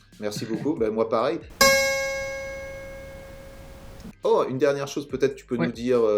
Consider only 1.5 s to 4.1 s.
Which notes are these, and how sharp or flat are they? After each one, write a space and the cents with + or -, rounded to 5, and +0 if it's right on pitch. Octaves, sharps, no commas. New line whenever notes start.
C#5 -35 G#5 -25